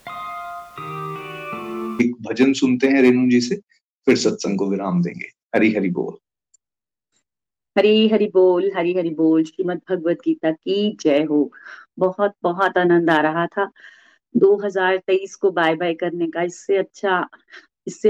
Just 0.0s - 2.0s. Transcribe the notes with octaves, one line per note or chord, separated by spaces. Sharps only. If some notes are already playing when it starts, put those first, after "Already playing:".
F5 C6 D#6
D#3 G4 D#6
F#4 D5
A3 F4 D6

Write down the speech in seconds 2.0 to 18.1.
एक भजन सुनते हैं रेणु जी से, फिर सत्संग को विराम देंगे। हरी हरि बोल। हरी हरि बोल हरी हरि बोल, श्रीमद भगवत गीता की जय हो। बहुत बहुत आनंद आ रहा था। 2023 को बाय बाय करने का, इससे अच्छा इससे